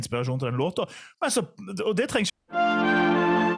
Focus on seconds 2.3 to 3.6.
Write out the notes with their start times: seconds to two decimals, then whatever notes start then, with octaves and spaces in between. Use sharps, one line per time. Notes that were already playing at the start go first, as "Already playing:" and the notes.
2.53 F3 A3 D4 F4 F5
2.85 G5
3.16 A5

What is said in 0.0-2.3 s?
inspirasjon til den låta. Altså, og det trenger